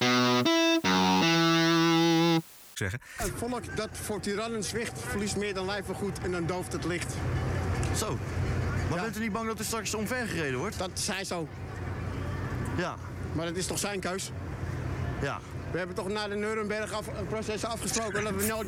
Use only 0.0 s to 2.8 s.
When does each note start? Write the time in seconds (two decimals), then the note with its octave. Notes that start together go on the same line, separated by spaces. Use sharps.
0.02 B2
0.46 E4
0.85 F#2
1.22 E3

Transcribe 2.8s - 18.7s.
zeggen. Het volk dat voor tirannen zwicht, verliest meer dan lijfvergoed en dan dooft het licht. Zo. Maar bent u niet bang dat er straks omvergereden wordt? Dat zij zo. Ja. Maar dat is toch zijn keus? Ja. We hebben toch na de Nuremberg-processen afgesproken dat we nooit